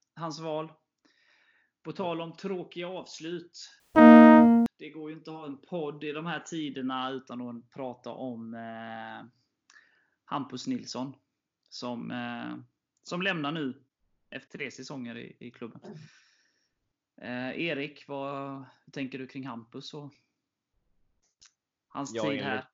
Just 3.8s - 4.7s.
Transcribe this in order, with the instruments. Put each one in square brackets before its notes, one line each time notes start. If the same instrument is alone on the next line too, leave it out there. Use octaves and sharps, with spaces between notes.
[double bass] A#3 [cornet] D#4